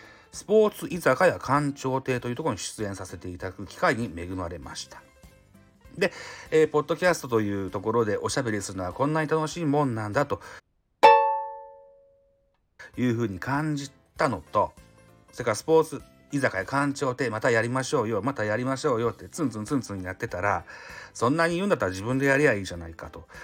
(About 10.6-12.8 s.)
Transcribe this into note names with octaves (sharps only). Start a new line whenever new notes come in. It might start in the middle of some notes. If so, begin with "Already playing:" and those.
A#4 C#5 A5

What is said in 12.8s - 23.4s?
いうふうに感じたのとそれからスポーツ居酒屋館長ってまたやりましょうよまたやりましょうよってツンツンツンツンになってたらそんなに言うんだったら自分でやりゃいいじゃないかと